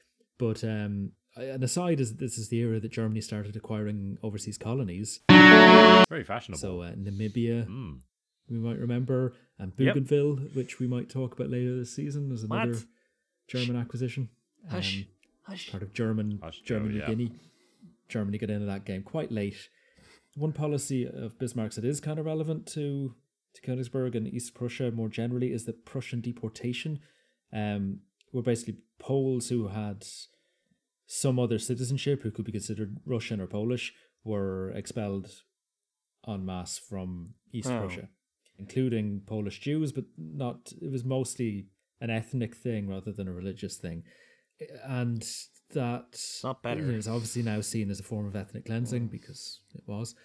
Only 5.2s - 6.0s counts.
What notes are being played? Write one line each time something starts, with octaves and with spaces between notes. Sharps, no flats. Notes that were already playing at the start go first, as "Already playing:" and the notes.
F#3 D4
A3
A3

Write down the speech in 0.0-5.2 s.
But um, an aside is this is the era that Germany started acquiring overseas colonies.